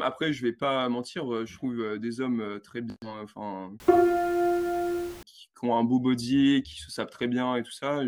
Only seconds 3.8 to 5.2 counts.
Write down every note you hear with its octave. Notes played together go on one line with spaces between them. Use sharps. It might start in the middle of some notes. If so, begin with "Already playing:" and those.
F4